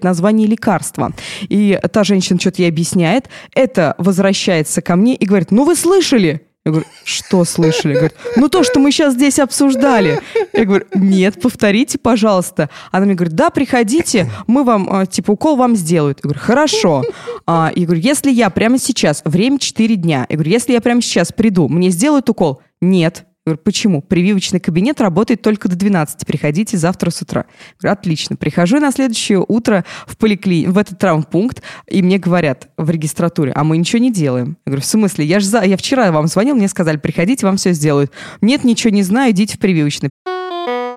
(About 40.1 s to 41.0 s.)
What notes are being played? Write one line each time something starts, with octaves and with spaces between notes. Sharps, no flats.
F#4
F4
B3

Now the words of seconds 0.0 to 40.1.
название лекарства. И та женщина что-то ей объясняет, это возвращается ко мне и говорит, ну вы слышали? Я говорю, что слышали? Говорит, ну то, что мы сейчас здесь обсуждали. Я говорю, нет, повторите, пожалуйста. Она мне говорит, да, приходите, мы вам, а, типа, укол вам сделают. Я говорю, хорошо. А, я говорю, если я прямо сейчас, время 4 дня, я говорю, если я прямо сейчас приду, мне сделают укол? Нет. Я говорю, почему? Прививочный кабинет работает только до 12. Приходите завтра с утра. Говорю, отлично. Прихожу на следующее утро в поликли... в этот травмпункт, и мне говорят в регистратуре, а мы ничего не делаем. Я говорю, в смысле? Я же за... я вчера вам звонил, мне сказали, приходите, вам все сделают. Нет, ничего не знаю, идите в прививочный.